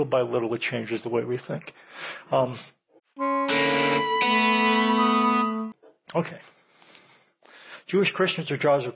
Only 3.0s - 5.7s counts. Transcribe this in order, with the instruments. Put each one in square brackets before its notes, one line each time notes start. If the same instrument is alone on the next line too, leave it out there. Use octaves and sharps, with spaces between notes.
[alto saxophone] C#4 [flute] C6
[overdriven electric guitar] D3 A#3 [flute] A4 [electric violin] B5
[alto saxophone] A3 [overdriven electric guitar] B3
[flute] D#6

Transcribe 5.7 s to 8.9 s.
okay. Jewish Christians are jars of